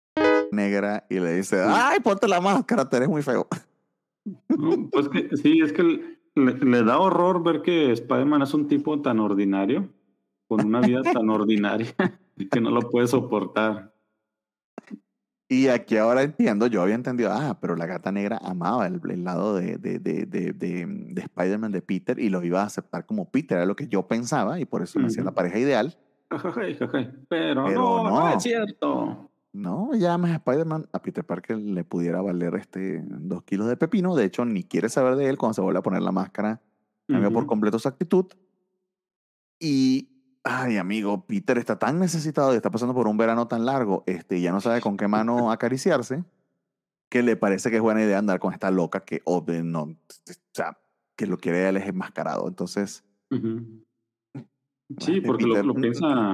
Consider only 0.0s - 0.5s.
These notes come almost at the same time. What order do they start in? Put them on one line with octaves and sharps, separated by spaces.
D#4 G#4 B4